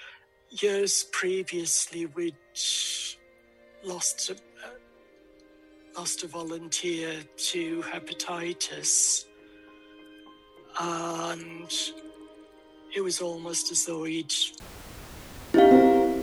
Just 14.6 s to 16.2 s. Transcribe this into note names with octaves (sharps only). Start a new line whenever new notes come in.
C#4 D#4 E4 G4 F5
C4 F#4 A#4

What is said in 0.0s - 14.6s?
Years previously, we'd lost a, lost a volunteer to hepatitis. And it was almost as though he'd